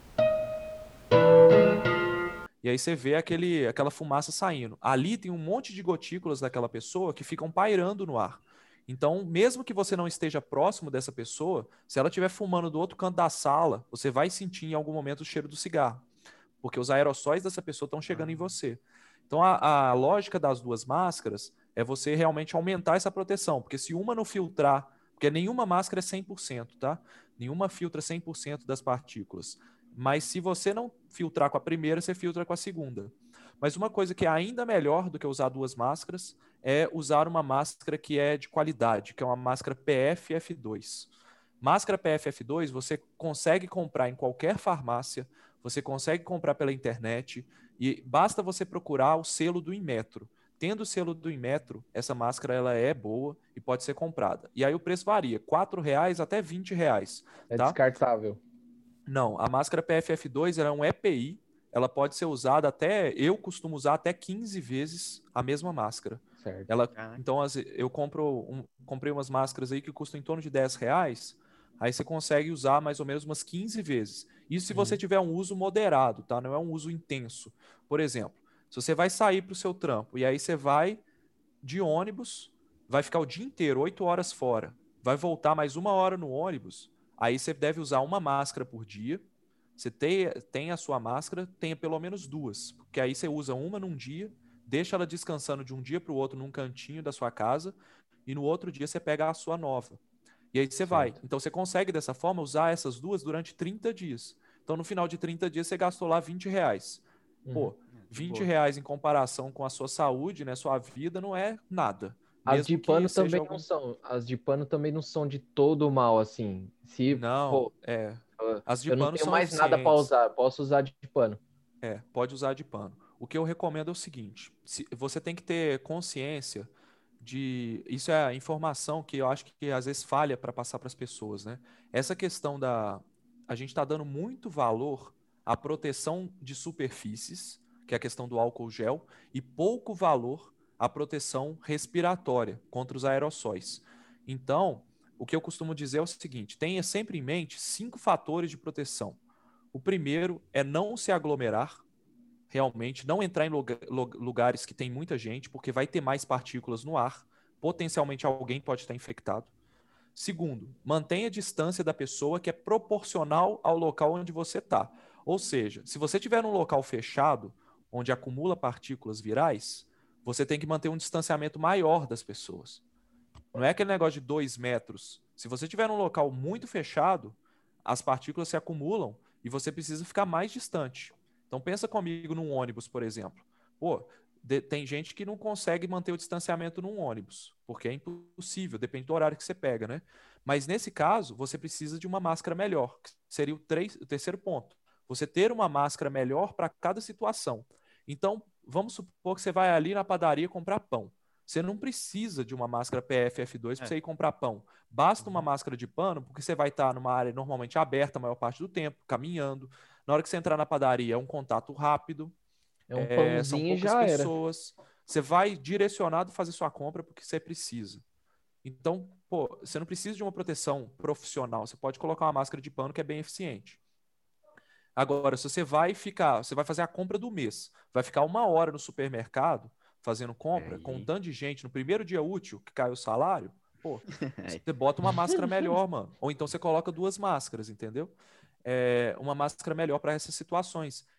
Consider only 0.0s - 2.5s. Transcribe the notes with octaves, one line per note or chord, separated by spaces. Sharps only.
D#5
E3 D4 B4
D2 F3 G#3
F3